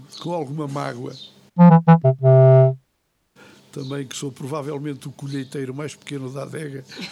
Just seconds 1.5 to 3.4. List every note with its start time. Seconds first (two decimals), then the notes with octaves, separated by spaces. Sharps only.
1.59 F3
1.70 E3
1.88 E3
2.04 C3
2.21 C3